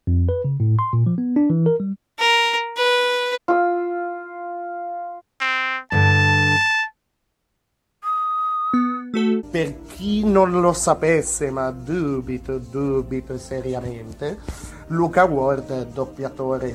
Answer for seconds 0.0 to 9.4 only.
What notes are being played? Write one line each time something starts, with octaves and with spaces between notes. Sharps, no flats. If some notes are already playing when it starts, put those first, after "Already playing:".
F2
B4
C#3
A2
C6
A#2
F3
B3
D4
E3
A#4
G3
A#4
B4
F4 E6
C4
G2 D3 A5
D#6
B3
A3 F#4 A4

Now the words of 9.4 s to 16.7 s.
per chi non lo sapesse, ma dubito, dubito seriamente, Luca Ward, doppiatore